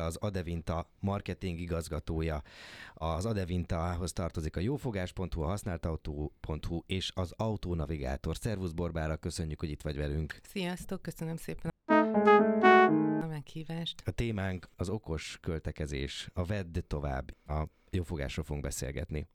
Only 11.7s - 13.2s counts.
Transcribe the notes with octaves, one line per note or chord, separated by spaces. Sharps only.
A3 D#4
G#3
G#4
A3
A3 F#4
D#3